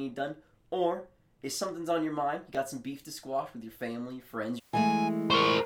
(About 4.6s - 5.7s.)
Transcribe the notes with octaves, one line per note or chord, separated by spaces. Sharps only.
E3 G#3 A3 G#5
A#4 C5 C#6